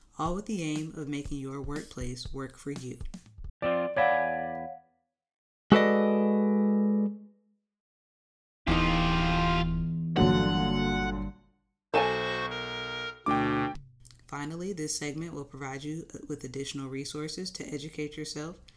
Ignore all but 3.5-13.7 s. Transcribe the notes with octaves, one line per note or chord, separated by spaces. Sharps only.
F3 C4 F4 D5
E2 C#5 D5 F5 F#5 G#5 B5
G#3 F#4 A4 B4 D5 D#5
D1 E2 E3 D#4 F4 G4
G1 A#2 D3 F#3 G3 F#5
B1 F#4 A4 C5 G#5 A5 C#6 E7
A#4
D2 B2 G5 D6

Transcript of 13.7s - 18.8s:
Finally, this segment will provide you uh, with additional resources to educate yourself,